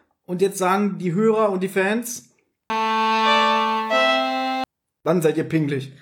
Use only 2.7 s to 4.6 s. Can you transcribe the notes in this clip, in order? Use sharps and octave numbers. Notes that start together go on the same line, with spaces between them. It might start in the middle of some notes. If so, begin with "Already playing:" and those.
Already playing: A3
D5
C4 E5